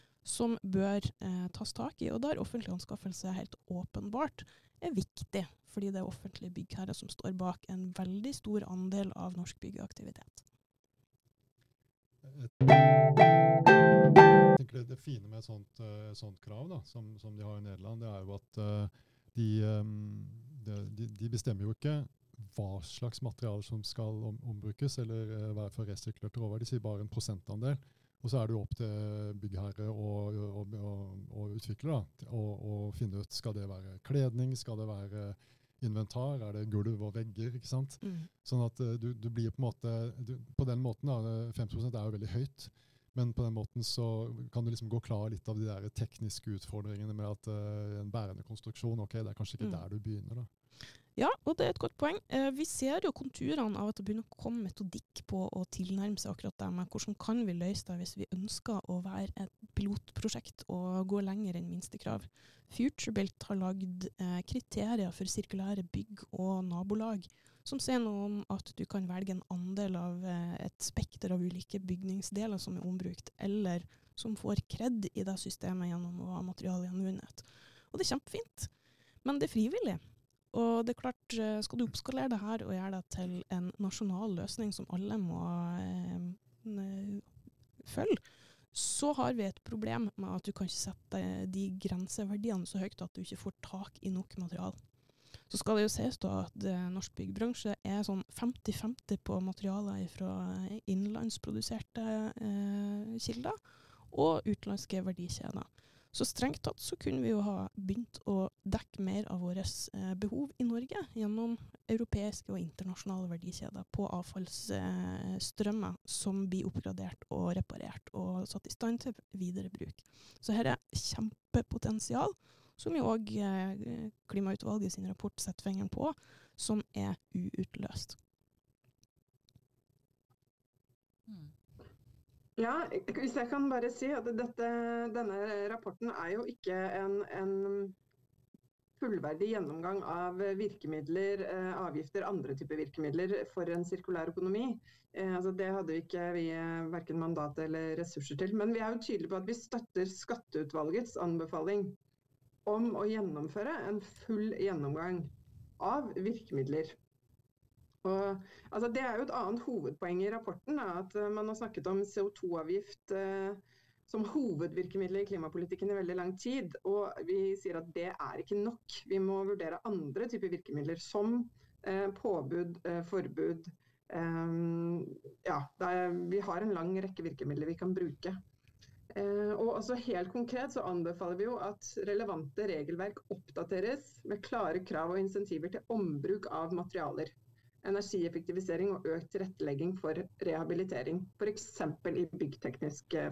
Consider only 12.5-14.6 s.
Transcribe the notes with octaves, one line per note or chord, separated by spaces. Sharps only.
C3
D3 A4 E5 G5
E3 A4 E5 G5
A3 G4 C5 A5
E3
G3
D3
E3 G4 C5 A5
G3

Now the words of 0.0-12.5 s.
som bør eh, tas tak i. Og der offentlig anskaffelse helt åpenbart er viktig, fordi det er offentlige byggherrer som står bak en veldig stor andel av norsk byggeaktivitet. Jeg